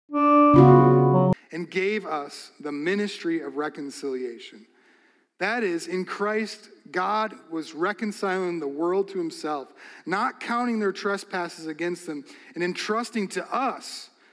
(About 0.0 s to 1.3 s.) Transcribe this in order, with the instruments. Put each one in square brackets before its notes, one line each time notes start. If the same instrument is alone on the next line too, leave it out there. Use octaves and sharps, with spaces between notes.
[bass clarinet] D4
[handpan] C#3 F4 F#4 [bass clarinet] B3
[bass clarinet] F#3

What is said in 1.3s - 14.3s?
and gave us the ministry of reconciliation. That is, in Christ, God was reconciling the world to himself, not counting their trespasses against them, and entrusting to us